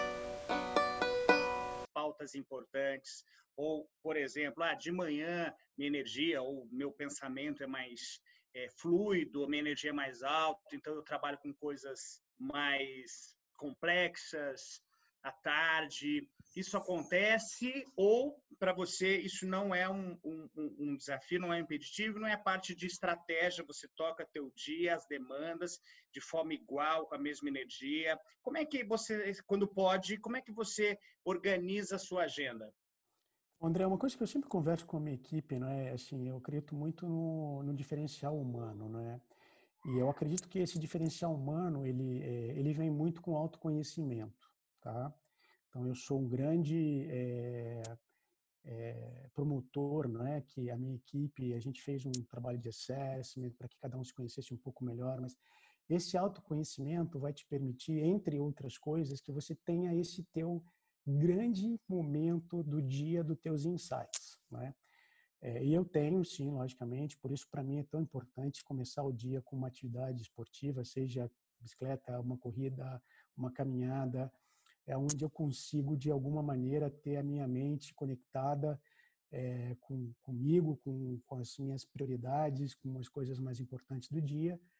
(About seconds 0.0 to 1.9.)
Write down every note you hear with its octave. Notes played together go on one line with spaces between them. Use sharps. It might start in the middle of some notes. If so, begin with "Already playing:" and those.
Already playing: F#3 B3 D4 D5
F#3 B3 D4
D5
B4
F#3 B3 D4 B4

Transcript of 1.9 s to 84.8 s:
pautas importantes, ou, por exemplo, ah, de manhã minha energia ou meu pensamento é mais é, fluido, minha energia é mais alta, então eu trabalho com coisas mais complexas, à tarde. Isso acontece ou para você isso não é um, um, um, desafio, não é impeditivo, não é parte de estratégia, você toca teu dia, as demandas de forma igual, com a mesma energia. Como é que você, quando pode, como é que você organiza a sua agenda? André, uma coisa que eu sempre converso com a minha equipe, não é assim, eu acredito muito no, no diferencial humano, não é? E eu acredito que esse diferencial humano ele é, ele vem muito com autoconhecimento tá? Então eu sou um grande é, é, promotor? Que a minha equipe a gente fez um trabalho de assessment para que cada um se conhecesse um pouco melhor, mas esse autoconhecimento vai te permitir, entre outras coisas, que você tenha esse teu grande momento do dia dos teus insights, não é? É, e eu tenho, sim, logicamente, por isso para mim é tão importante começar o dia com uma atividade esportiva, seja bicicleta, uma corrida, uma caminhada, é onde eu consigo, de alguma maneira, ter a minha mente conectada é, com, comigo, com, com as minhas prioridades, com as coisas mais importantes do dia,